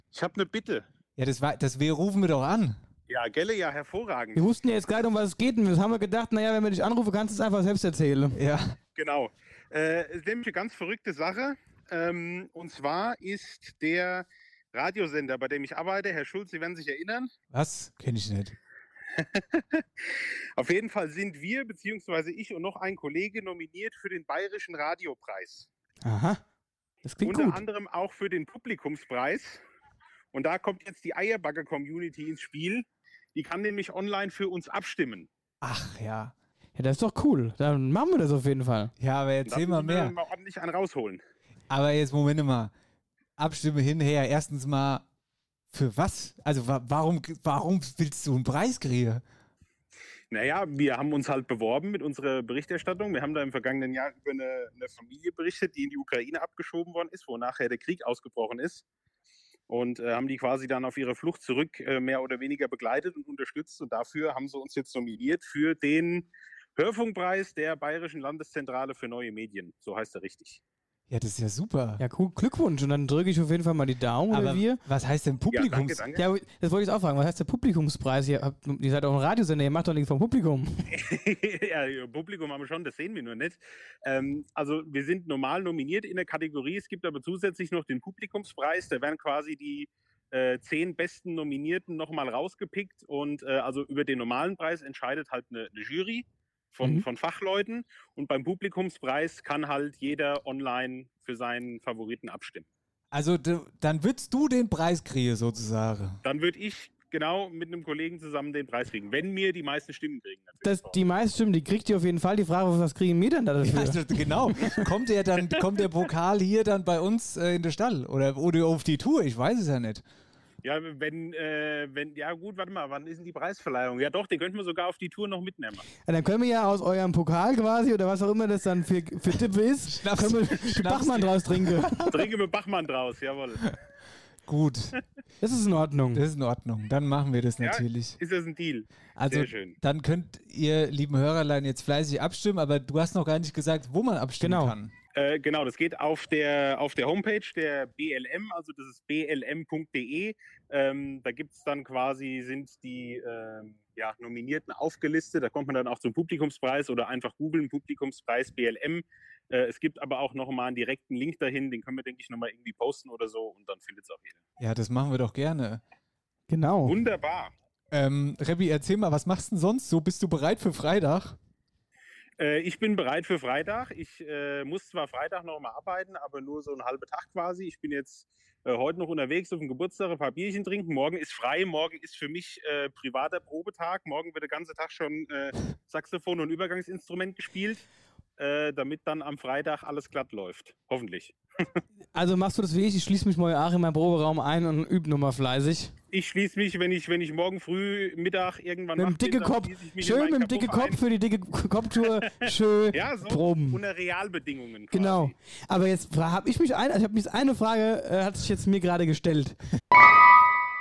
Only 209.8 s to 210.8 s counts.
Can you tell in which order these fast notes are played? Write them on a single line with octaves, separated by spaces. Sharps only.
B5 C#7 D6 B6 D#6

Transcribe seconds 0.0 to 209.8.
Ich habe eine Bitte. Ja, das, war, das wir rufen wir doch an. Ja, Gelle, ja, hervorragend. Wir wussten ja jetzt gerade, um was es geht. Und wir haben wir gedacht, naja, wenn wir dich anrufen, kannst du es einfach selbst erzählen. Ja. Genau. Äh, es ist nämlich eine ganz verrückte Sache. Ähm, und zwar ist der Radiosender, bei dem ich arbeite, Herr Schulz, Sie werden sich erinnern. Was? Kenn ich nicht. Auf jeden Fall sind wir, beziehungsweise ich und noch ein Kollege, nominiert für den Bayerischen Radiopreis. Aha. Das klingt Unter gut. anderem auch für den Publikumspreis. Und da kommt jetzt die Eierbagger-Community ins Spiel. Die kann nämlich online für uns abstimmen. Ach ja. Ja, das ist doch cool. Dann machen wir das auf jeden Fall. Ja, aber erzähl mal müssen wir mehr. Mal ordentlich einen rausholen. Aber jetzt Moment mal. Abstimme hinher. Erstens mal, für was? Also wa warum, warum willst du einen Preis kriegen? Naja, wir haben uns halt beworben mit unserer Berichterstattung. Wir haben da im vergangenen Jahr über eine, eine Familie berichtet, die in die Ukraine abgeschoben worden ist, wo nachher der Krieg ausgebrochen ist. und äh, haben die quasi dann auf ihre Flucht zurück äh, mehr oder weniger begleitet und unterstützt. Und dafür haben sie uns jetzt nominiert für den Hörfunkpreis der Bayerischen Landeszentrale für neue Medien. So heißt er richtig. Ja, das ist ja super. Ja, cool. Glückwunsch. Und dann drücke ich auf jeden Fall mal die Daumen Aber oder wir. was heißt denn Publikums? Ja, danke, danke. Ja, das wollte ich auch fragen. Was heißt der Publikumspreis? Ihr, habt, ihr seid auch ein Radiosender, ihr macht doch nichts vom Publikum. ja, Publikum haben wir schon, das sehen wir nur nicht. Ähm, also wir sind normal nominiert in der Kategorie. Es gibt aber zusätzlich noch den Publikumspreis. Da werden quasi die äh, zehn besten Nominierten nochmal rausgepickt. Und äh, also über den normalen Preis entscheidet halt eine, eine Jury von, Mhm. von Fachleuten. Und beim Publikumspreis kann halt jeder online für seinen Favoriten abstimmen. Also dann würdest du den Preis kriegen sozusagen. Dann würde ich genau mit einem Kollegen zusammen den Preis kriegen, wenn wir die meisten Stimmen kriegen. Das, die meisten Stimmen, die kriegt ihr auf jeden Fall. Die Frage, ist, was kriegen wir denn da dafür? Also, genau. Kommt der dann, kommt der Pokal hier dann bei uns äh, in den Stall oder, oder auf die Tour? Ich weiß es ja nicht. Ja, wenn, äh, wenn, ja gut, warte mal, wann ist denn die Preisverleihung? Ja doch, den könnten wir sogar auf die Tour noch mitnehmen. Ja, dann können wir ja aus eurem Pokal quasi oder was auch immer das dann für, für Tippe ist, Schnaps- können wir Schnaps- Bachmann draus trinken. Trinken wir Bachmann draus, jawohl. Gut, Das ist in Ordnung. das ist in Ordnung. Dann machen wir das Ja, natürlich. Ist das ein Deal? Also Sehr schön. dann könnt ihr, lieben Hörerlein, jetzt fleißig abstimmen, aber du hast noch gar nicht gesagt, wo man abstimmen Genau. kann. Äh, genau, das geht auf der, auf der Homepage der BLM, also das ist blm.de. Ähm, da gibt es dann quasi, sind die ähm, ja, Nominierten aufgelistet. Da kommt man dann auch zum Publikumspreis oder einfach googeln, Publikumspreis BLM. Äh, es gibt aber auch nochmal einen direkten Link dahin, den können wir, denke ich, nochmal irgendwie posten oder so und dann findet es auch jeder. Ja, das machen wir doch gerne. Genau. Wunderbar. Ähm, Rebbi, erzähl mal, was machst du denn sonst so? Bist du bereit für Freitag? Äh, ich bin bereit für Freitag. Ich äh, muss zwar Freitag noch mal arbeiten, aber nur so einen halben Tag quasi. Ich bin jetzt äh, heute noch unterwegs auf dem Geburtstag, ein paar Bierchen trinken. Morgen ist frei. Morgen ist für mich äh, privater Probetag. Morgen wird der ganze Tag schon äh, Saxophon und Übergangsinstrument gespielt, damit dann am Freitag alles glatt läuft. Hoffentlich. Also machst du das wie ich, ich schließe mich mal auch in meinen Proberaum ein und übe nochmal fleißig. Ich schließe mich, wenn ich, wenn ich morgen früh, Mittag irgendwann Mit dem dicke Kopf. Schön mit dem dicke Kopf für die dicke Kopftour. Schön ein. Ja, so proben. unter Realbedingungen. Quasi. Genau. Aber jetzt habe ich mich ein, ich habe mich eine Frage äh, hat sich jetzt mir gerade gestellt.